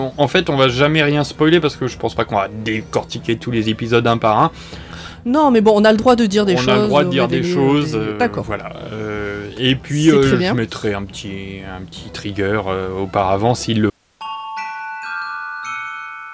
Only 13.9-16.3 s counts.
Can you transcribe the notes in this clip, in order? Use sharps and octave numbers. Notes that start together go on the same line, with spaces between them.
A5 C#6 F7
A5 F#6 B6 D7 E7
D6 F6 G6 D#7
F#6
E6 F#6 C#7 D#7 G7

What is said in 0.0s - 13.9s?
en fait, on va jamais rien spoiler parce que je pense pas qu'on va décortiquer tous les épisodes un par un. Non, mais bon, on a le droit de dire des on choses. a le droit de dire des révéler, choses. des- euh, D'accord. Voilà. euh, et puis, euh, je mettrai un petit, un petit trigger euh, auparavant s'il le